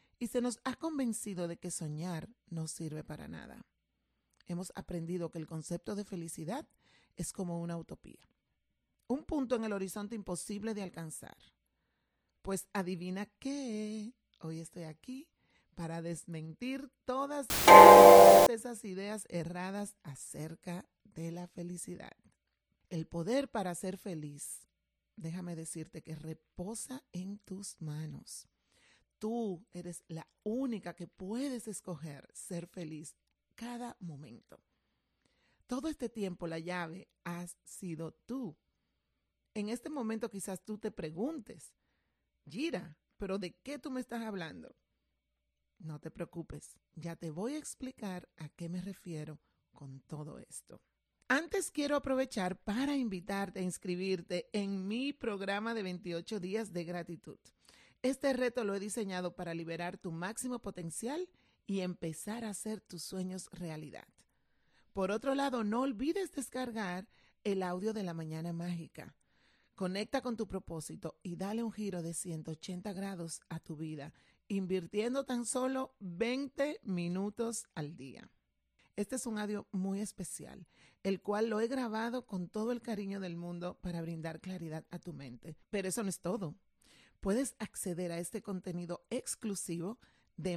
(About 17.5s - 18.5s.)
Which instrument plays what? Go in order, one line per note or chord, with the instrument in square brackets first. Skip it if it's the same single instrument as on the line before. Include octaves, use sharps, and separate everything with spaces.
[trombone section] G2 [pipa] C3 F3 G#3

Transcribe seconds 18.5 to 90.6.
esas ideas erradas acerca de la felicidad. El poder para ser feliz, déjame decirte que reposa en tus manos. Tú eres la única que puedes escoger ser feliz cada momento. Todo este tiempo la llave has sido tú en este momento quizás tú te preguntes, Gira, pero ¿de qué tú me estás hablando? No te preocupes, ya te voy a explicar a qué me refiero con todo esto. Antes quiero aprovechar para invitarte a inscribirte en mi programa de 28 días de gratitud. Este reto lo he diseñado para liberar tu máximo potencial y empezar a hacer tus sueños realidad. Por otro lado, no olvides descargar el audio de la mañana mágica Conecta con tu propósito y dale un giro de 180 grados a tu vida, invirtiendo tan solo 20 minutos al día. Este es un audio muy especial, el cual lo he grabado con todo el cariño del mundo para brindar claridad a tu mente. Pero eso no es todo. Puedes acceder a este contenido exclusivo de